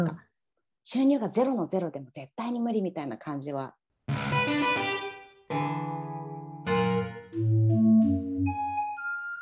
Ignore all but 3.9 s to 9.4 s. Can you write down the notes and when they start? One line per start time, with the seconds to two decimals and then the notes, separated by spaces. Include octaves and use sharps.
4.09 C#2
4.32 B4
4.48 D4
4.62 B4
4.77 G4
5.50 D3 E3 G#4 B4
6.67 F#2 A#2 F4 A#4 F#5
7.35 A2
7.71 A3
8.03 F#2
8.46 G#5
8.97 F6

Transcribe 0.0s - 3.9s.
なんか収入がゼロのゼロでも絶対に無理みたいな感じは